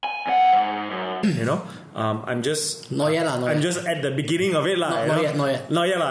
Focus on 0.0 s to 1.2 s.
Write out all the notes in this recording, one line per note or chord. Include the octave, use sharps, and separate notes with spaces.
G#5
E2 F#5
G#2
F#2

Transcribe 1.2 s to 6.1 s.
You know, um, I'm just. Not yet, lah. Not I'm yet. just at the beginning of it, lah. Not- not know? yet, not yet. Not yet, lah.